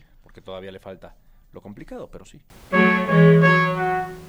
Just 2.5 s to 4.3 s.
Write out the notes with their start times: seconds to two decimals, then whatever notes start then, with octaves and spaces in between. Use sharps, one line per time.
2.73 F#3 A3 C#5
3.07 E3 G#3 C#5
3.42 F#3 C#5
3.76 F#4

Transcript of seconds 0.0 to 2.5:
varonil? porque todavía le falta lo complicado, pero sí.